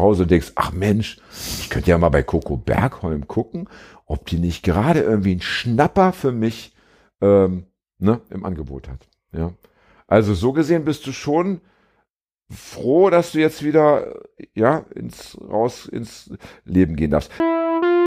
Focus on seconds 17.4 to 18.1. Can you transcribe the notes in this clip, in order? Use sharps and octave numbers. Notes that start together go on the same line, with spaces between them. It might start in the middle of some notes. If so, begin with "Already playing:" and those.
Already playing: E4
F4